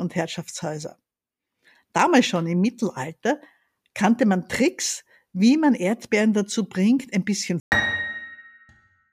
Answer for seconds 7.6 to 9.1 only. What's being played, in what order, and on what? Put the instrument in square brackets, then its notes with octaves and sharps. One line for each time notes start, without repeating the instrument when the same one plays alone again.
[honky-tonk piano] A#6